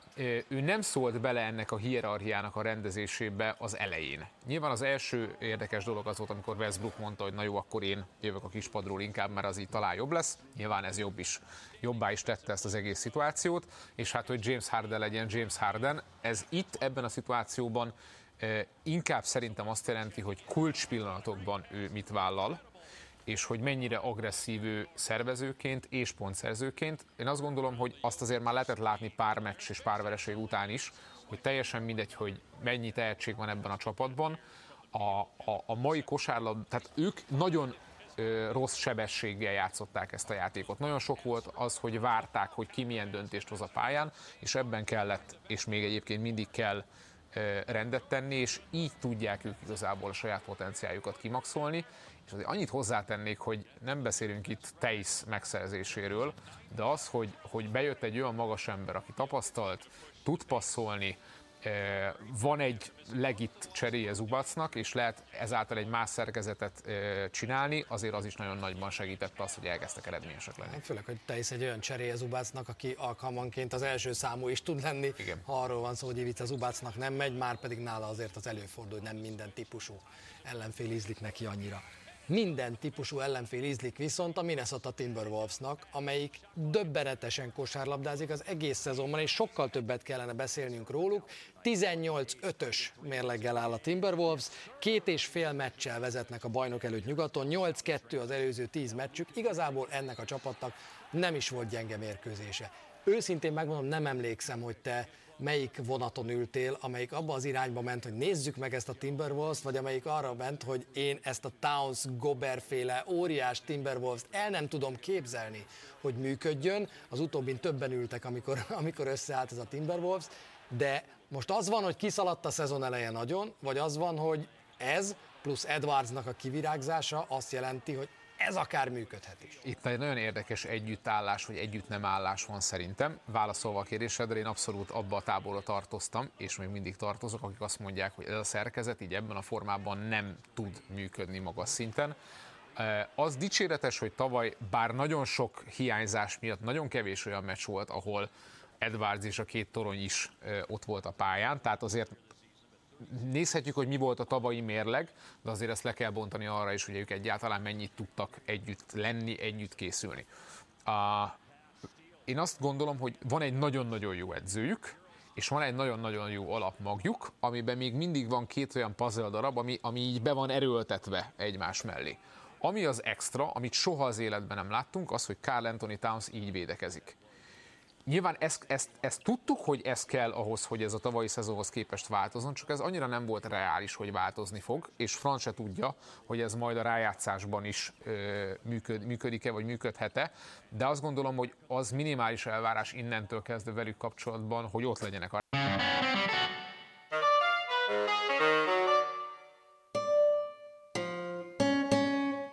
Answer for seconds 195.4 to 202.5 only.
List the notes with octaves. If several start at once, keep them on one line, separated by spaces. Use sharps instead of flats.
C#3
G2
B3 C#4
C4
G3
F#4 A4
D#3
D5
F5
B4
G#2
G#4
C#4
D#3
F#3
D5
D5
F3
C#4
C#4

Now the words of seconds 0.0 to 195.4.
ő nem szólt bele ennek a hierarchiának a rendezésébe az elején. Nyilván az első érdekes dolog az volt, amikor Westbrook mondta, hogy na jó, akkor én jövök a kispadról inkább, mert az így talán jobb lesz. Nyilván ez jobb is. Jobbá is tette ezt az egész szituációt, és hát, hogy James Harden legyen James Harden, ez itt ebben a szituációban inkább szerintem azt jelenti, hogy kulcs pillanatokban ő mit vállal, és hogy mennyire agresszív ő szervezőként és pontszerzőként. Én azt gondolom, hogy azt azért már lehetett látni pár meccs és pár vereség után is, hogy teljesen mindegy, hogy mennyi tehetség van ebben a csapatban. A, a, a mai kosárlab, tehát ők nagyon ö, rossz sebességgel játszották ezt a játékot. Nagyon sok volt az, hogy várták, hogy ki milyen döntést hoz a pályán, és ebben kellett, és még egyébként mindig kell rendet tenni, és így tudják ők igazából a saját potenciáljukat kimaxolni. És azért annyit hozzátennék, hogy nem beszélünk itt tejsz megszerzéséről, de az, hogy, hogy bejött egy olyan magas ember, aki tapasztalt, tud passzolni, van egy legit cseréje Zubacnak, és lehet ezáltal egy más szerkezetet csinálni, azért az is nagyon nagyban segítette azt, hogy elkezdtek eredményesek lenni. Főleg, hogy te is egy olyan cseréje Zubacnak, aki alkalmanként az első számú is tud lenni. Igen. Ha arról van szó, hogy Ivica Zubacnak nem megy, már pedig nála azért az előfordul, hogy nem minden típusú ellenfél ízlik neki annyira. Minden típusú ellenfél ízlik viszont a Minnesota Timberwolvesnak, amelyik döbbenetesen kosárlabdázik az egész szezonban, és sokkal többet kellene beszélnünk róluk. 18-5-ös mérleggel áll a Timberwolves, két és fél meccsel vezetnek a bajnok előtt nyugaton, 8-2 az előző 10 meccsük, igazából ennek a csapatnak nem is volt gyenge mérkőzése. Őszintén megmondom, nem emlékszem, hogy te melyik vonaton ültél, amelyik abba az irányba ment, hogy nézzük meg ezt a Timberwolves, vagy amelyik arra ment, hogy én ezt a Towns Gober féle óriás Timberwolves-t el nem tudom képzelni, hogy működjön. Az utóbbin többen ültek, amikor, amikor összeállt ez a Timberwolves, de most az van, hogy kiszaladt a szezon eleje nagyon, vagy az van, hogy ez plusz Edwardsnak a kivirágzása azt jelenti, hogy ez akár működhet is. Itt egy nagyon érdekes együttállás, vagy együtt nem állás van szerintem. Válaszolva a kérdésedre, én abszolút abba a táborra tartoztam, és még mindig tartozok, akik azt mondják, hogy ez a szerkezet így ebben a formában nem tud működni magas szinten. Az dicséretes, hogy tavaly, bár nagyon sok hiányzás miatt nagyon kevés olyan meccs volt, ahol Edwards és a két torony is ott volt a pályán, tehát azért nézhetjük, hogy mi volt a tavalyi mérleg, de azért ezt le kell bontani arra is, hogy ők egyáltalán mennyit tudtak együtt lenni, együtt készülni. A, én azt gondolom, hogy van egy nagyon-nagyon jó edzőjük, és van egy nagyon-nagyon jó alapmagjuk, amiben még mindig van két olyan puzzle darab, ami, ami így be van erőltetve egymás mellé. Ami az extra, amit soha az életben nem láttunk, az, hogy Carl Anthony Towns így védekezik. Nyilván ezt, ezt, ezt tudtuk, hogy ez kell ahhoz, hogy ez a tavalyi szezonhoz képest változzon, csak ez annyira nem volt reális, hogy változni fog, és Franc se tudja, hogy ez majd a rájátszásban is ö, működ, működik-e, vagy működhet-e, de azt gondolom, hogy az minimális elvárás innentől kezdve velük kapcsolatban, hogy ott legyenek a